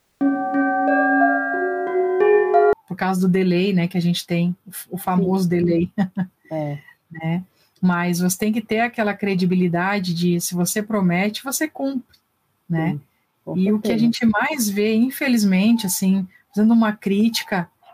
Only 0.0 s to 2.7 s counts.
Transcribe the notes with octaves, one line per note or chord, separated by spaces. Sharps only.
C#4
C#4
D5
F5
F#4
F#4
G#4
F5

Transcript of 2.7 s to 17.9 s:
por causa do delay, né, que a gente tem, o famoso Sim. delay. É. né? Mas você tem que ter aquela credibilidade de se você promete, você cumpre, né? Sim, e o que a gente mais vê, infelizmente, assim, fazendo uma crítica,